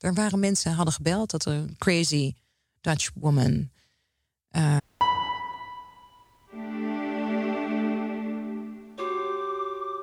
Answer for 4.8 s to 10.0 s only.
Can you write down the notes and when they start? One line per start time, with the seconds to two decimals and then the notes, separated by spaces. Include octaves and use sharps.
5.01 B5
6.51 A3 D4 G4
8.98 F#4 G4 C#5 D6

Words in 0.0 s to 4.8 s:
Er waren mensen hadden gebeld dat er een crazy Dutch woman uh,